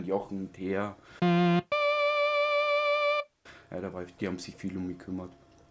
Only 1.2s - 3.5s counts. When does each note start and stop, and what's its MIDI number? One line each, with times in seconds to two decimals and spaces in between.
1.22 1.59 53
1.72 3.20 74